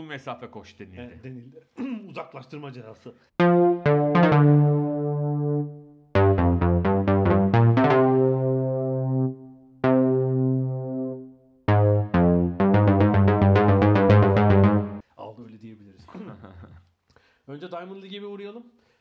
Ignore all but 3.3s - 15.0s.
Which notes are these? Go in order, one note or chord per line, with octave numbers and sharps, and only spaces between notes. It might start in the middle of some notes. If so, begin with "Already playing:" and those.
F3
D3
F3
D#3
D3
G2
F2
F2
G2
G2
F2
G2
A#2
C3
D3
C3
C3
G#2
F2
G2
G#2
G2
G#2
G2
G#2
G2
G#2
G2
G#2
G2
G#2
G2
G#2
G2
G#2